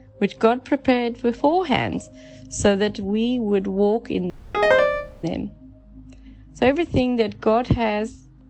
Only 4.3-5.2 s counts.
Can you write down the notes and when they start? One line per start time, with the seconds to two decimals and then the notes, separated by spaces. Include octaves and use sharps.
4.55 G#4
4.63 D#5
4.70 C5
4.78 D5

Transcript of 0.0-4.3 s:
which God prepared beforehand so that we would walk in